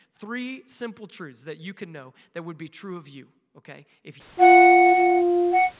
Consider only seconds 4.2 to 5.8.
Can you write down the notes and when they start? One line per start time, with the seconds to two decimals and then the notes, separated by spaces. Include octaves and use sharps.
4.39 F4 F#5
4.96 F4
5.52 F#5